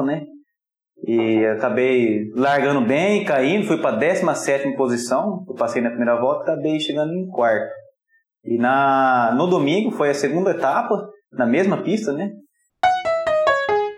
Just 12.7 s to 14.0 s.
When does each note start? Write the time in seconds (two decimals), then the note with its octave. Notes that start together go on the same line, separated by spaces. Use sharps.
12.83 F#5
13.05 E5
13.27 D#5
13.47 C#5
13.69 G#4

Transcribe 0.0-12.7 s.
né? E acabei largando bem, caindo, fui para 17 posição, eu passei na primeira volta, acabei chegando em quarto. E na, no domingo foi a segunda etapa, na mesma pista, né?